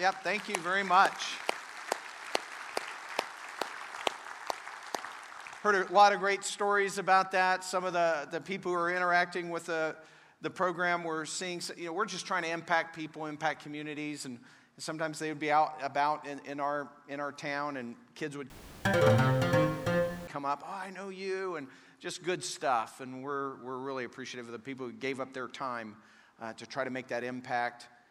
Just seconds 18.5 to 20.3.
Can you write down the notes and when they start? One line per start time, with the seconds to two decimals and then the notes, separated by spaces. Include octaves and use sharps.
18.85 G3
18.94 F3
19.01 D3
19.06 C3
19.10 A#2
19.18 C3
19.42 F3
19.53 D#3
19.86 F3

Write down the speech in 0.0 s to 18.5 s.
Yep, thank you very much. Heard a lot of great stories about that. Some of the, the people who are interacting with the, the program we're seeing, you know, we're just trying to impact people, impact communities. And sometimes they would be out about in, in, our, in our town and kids would